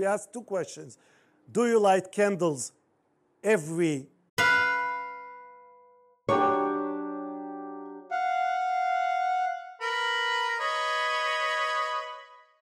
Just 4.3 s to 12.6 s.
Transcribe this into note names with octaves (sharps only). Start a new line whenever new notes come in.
B4 F5
F#3 D4 G4 C#5
F5 F#5
A#4 B4
B4 C#5 D#5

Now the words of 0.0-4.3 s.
We asked two questions. Do you light candles every